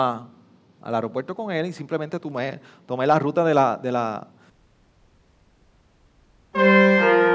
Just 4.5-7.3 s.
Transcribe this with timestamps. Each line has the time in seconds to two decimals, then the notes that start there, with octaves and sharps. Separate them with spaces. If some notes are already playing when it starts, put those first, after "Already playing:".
6.56 G3 C5
6.99 F3 A#4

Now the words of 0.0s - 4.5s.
a, al aeropuerto con él y simplemente tomé, tomé la ruta de la, de la,